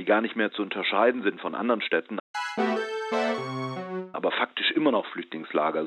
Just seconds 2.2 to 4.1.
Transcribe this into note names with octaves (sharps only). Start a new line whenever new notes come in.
G#5 B5 E6 F#6 C7
A3 B3 F#4 G4 E5
A4 G6
A#3 A4 C5 D5 E5 F#5
C3 C#6
F#3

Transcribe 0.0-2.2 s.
gar nicht mehr zu unterscheiden sind von anderen Städten,